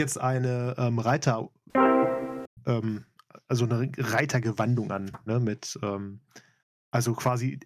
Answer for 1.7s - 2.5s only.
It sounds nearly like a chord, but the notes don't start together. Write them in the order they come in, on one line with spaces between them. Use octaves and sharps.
C4 G4 A#4 C5 E4